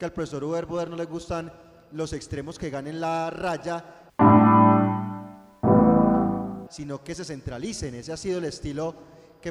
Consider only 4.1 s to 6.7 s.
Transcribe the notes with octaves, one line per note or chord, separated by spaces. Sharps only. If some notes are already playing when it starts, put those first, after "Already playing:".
A2 G3 D4
A1 A2 E3 G3 B3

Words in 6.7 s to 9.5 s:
sino que se centralicen. Ese ha sido el estilo que